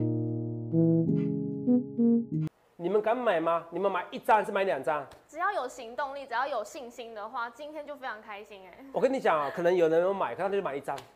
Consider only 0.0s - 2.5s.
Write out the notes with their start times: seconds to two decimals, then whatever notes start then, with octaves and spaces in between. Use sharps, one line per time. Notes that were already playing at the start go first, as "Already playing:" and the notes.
Already playing: A#2 A#3 D#4
0.73 E3
1.04 C#3 E3 G#3
1.67 B3
1.99 A#3
2.32 D#3